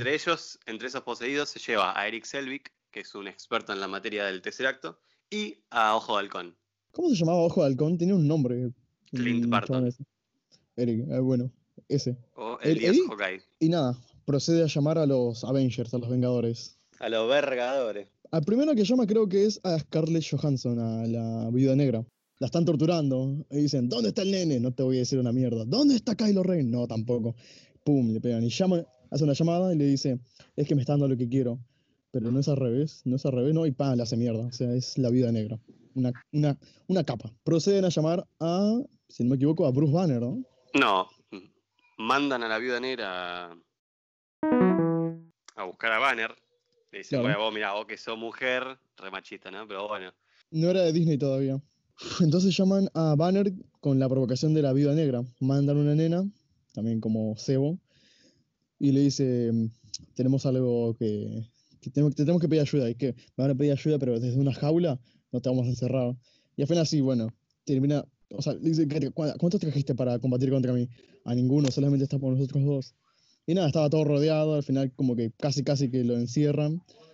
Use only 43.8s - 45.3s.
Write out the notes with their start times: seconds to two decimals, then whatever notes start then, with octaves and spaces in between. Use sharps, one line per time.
44.43 D#4
44.52 B3
44.61 F#3
44.70 E4
44.78 E3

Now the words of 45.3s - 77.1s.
a buscar a Banner. Le dicen, Claro. bueno, vos mirá, vos que sos mujer, re machista, ¿no? Pero bueno. No era de Disney todavía. Entonces llaman a Banner con la provocación de la viuda negra. Mandan una nena, también como cebo, y le dice, tenemos algo que, que tenemos, te tenemos que pedir ayuda. Y que me van a pedir ayuda, pero desde una jaula no te vamos a encerrar. Y al final así, bueno, termina, o sea, le dice, "¿Qué- cu- ¿cuántos trajiste para combatir contra mí? A ninguno, solamente está por nosotros dos. Y nada, estaba todo rodeado, al final como que casi casi que lo encierran,